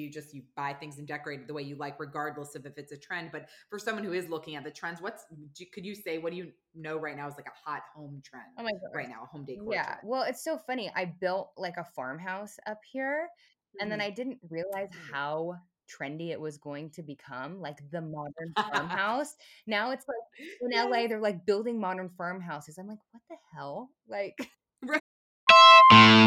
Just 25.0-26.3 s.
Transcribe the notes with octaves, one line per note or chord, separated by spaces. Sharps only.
E5 C6
A2